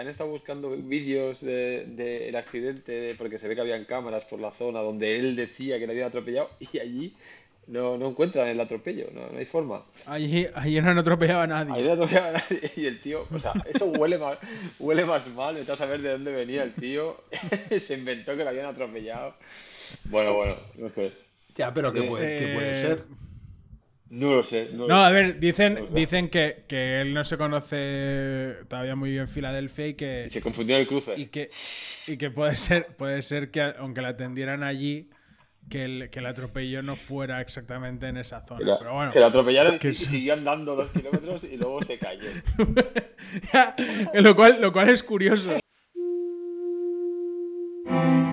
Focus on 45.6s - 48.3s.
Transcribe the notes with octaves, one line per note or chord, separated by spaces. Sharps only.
F4
E3 C4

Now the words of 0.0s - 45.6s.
han estado buscando vídeos del de, del accidente, porque se ve que habían cámaras por la zona donde él decía que le habían atropellado y allí no, no encuentran el atropello, no, no hay forma. Allí, allí no han atropellado a nadie. no le atropellaba a nadie y el tío, o sea, eso huele más, huele más mal, vete a saber de dónde venía el tío, se inventó que lo habían atropellado. Bueno, bueno, no sé. Ya, pero ¿qué Eh, puede, qué puede eh, ser? No lo sé. No, No, lo a sé. ver, dicen, no. dicen que, que él no se conoce todavía muy bien Filadelfia y que, Y se confundió el cruce. y que, y que puede ser puede ser que aunque la atendieran allí que el, que el atropello no fuera exactamente en esa zona Que la- pero bueno atropellaron que y siguió andando dos kilómetros y luego se cayó. lo cual lo cual es curioso